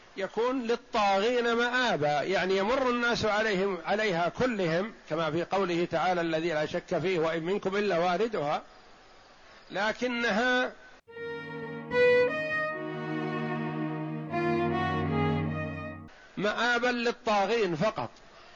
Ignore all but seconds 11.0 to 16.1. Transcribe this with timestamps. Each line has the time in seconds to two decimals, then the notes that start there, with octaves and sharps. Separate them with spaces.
11.12 D#3 A#3 C#4 A#4
11.93 B4
12.32 D#5
12.72 D#3 A#3 D#4 F#4
14.31 F#2 D#3 A#3 C#4 F4
14.71 F#4
15.11 G#4
15.50 D#5